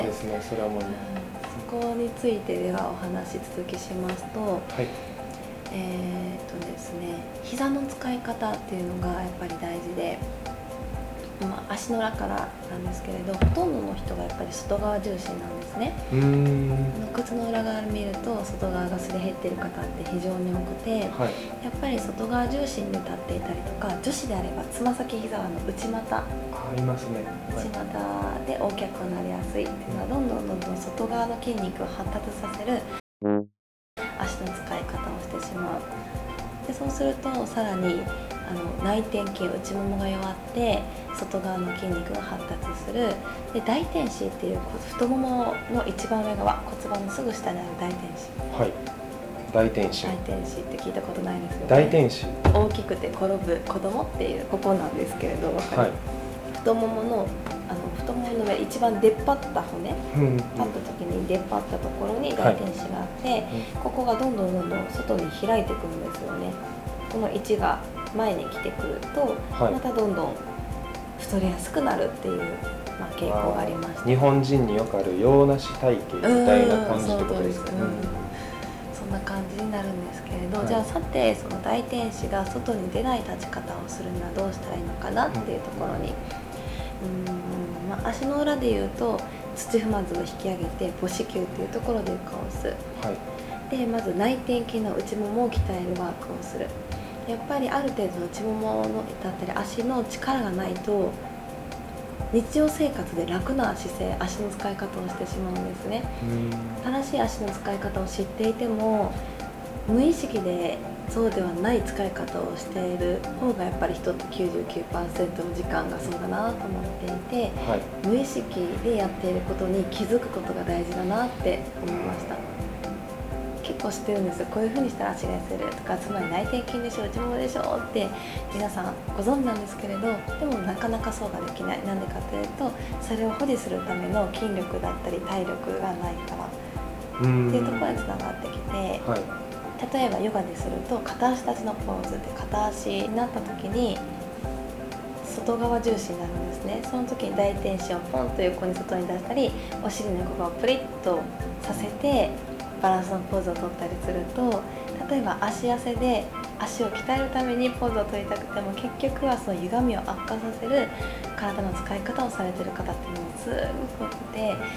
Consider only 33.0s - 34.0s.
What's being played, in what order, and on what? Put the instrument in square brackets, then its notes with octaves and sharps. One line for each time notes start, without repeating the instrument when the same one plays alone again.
[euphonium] G#2